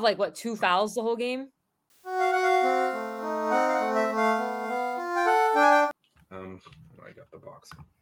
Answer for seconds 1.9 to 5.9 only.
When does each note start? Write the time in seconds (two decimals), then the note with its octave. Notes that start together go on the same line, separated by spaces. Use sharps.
2.06 F#4
2.20 F5
2.32 F#4 F#5
2.43 F5
2.63 C4
2.93 A3
3.22 D#4
3.51 C4 F#5
3.68 F5
3.74 F#5
3.80 A3
3.95 E5
4.09 A3
4.17 F5
4.38 B3
4.68 B3
4.97 F4
5.16 G5
5.26 A4 F#5
5.55 D4 G5
5.62 G#5
5.71 G5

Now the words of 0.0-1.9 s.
Like what? Two fouls the whole game?